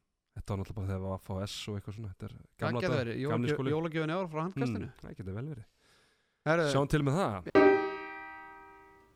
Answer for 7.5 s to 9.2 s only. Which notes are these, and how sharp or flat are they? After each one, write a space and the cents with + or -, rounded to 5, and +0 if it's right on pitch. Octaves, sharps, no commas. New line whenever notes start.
D#4 +30 G4 +0